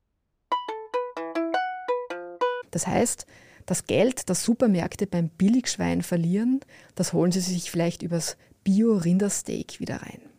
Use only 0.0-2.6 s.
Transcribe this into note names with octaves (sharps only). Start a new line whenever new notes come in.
B5
A4
B4
E3
E4
F#5
B4
F3
B4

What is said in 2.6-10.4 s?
Das heißt, das Geld, das Supermärkte beim Billigschwein verlieren, das holen sie sich vielleicht übers Bio-Rindersteak wieder rein.